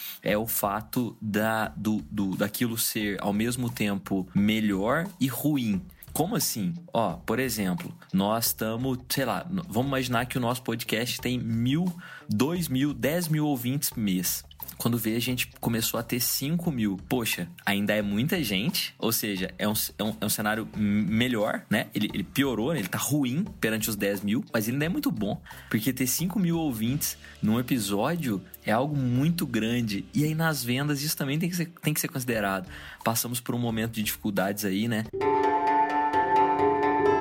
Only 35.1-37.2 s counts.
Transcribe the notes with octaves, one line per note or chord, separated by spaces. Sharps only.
G4
D3 G#4
F3
D3
D3
F3 G4
D3
D3 G#4
D3
G#4
E4 G4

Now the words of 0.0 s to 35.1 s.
é o fato da, do, do, daquilo ser ao mesmo tempo melhor e ruim. Como assim? Ó, por exemplo, nós estamos, sei lá, vamos imaginar que o nosso podcast tem mil, dois mil, dez mil ouvintes mês. Quando vê, a gente começou a ter 5 mil. Poxa, ainda é muita gente. Ou seja, é um, é um, é um cenário melhor, né? Ele, ele piorou, né? ele tá ruim perante os 10 mil, mas ainda é muito bom. Porque ter 5 mil ouvintes num episódio é algo muito grande. E aí nas vendas isso também tem que ser, tem que ser considerado. Passamos por um momento de dificuldades aí, né?